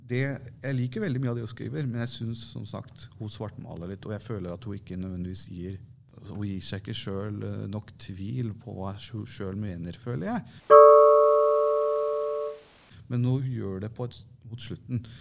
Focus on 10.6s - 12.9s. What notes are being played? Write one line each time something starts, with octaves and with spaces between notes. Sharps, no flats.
A4 D5 C#6 D#6 E6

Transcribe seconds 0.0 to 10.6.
det, jeg liker veldig mye av det hun skriver, men jeg syns som sagt hun svartmaler litt, og jeg føler at hun ikke nødvendigvis gir hun gir seg ikke sjøl nok tvil på hva hun sjøl mener, føler jeg.